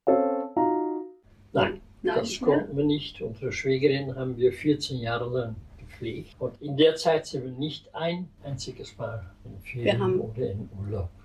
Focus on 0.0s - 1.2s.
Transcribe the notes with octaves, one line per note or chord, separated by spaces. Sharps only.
C4 C#4 A4 C#5 F5
D#4 F4 F#4 F5 A#5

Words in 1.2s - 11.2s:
Nein, Nein das konnten wir nicht. Unsere Schwägerin haben wir 14 Jahre lang gepflegt. Und in der Zeit sind wir nicht ein einziges Mal in Ferien oder in Urlaub.